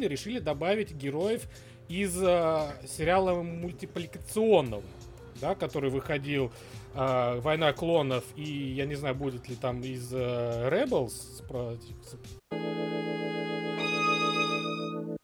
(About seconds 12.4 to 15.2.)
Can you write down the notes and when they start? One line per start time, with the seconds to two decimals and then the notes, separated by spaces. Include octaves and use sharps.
12.52 E3 A3 D4 G#4
13.80 D#6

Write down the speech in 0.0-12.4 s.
решили добавить героев из э, сериала мультипликационного, да, который выходил э, Война клонов и я не знаю, будет ли там из э, Rebels про-